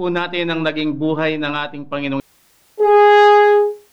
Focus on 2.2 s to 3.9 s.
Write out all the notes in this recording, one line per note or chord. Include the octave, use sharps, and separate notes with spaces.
G#4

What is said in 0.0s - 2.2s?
po natin ang naging buhay ng ating Panginoong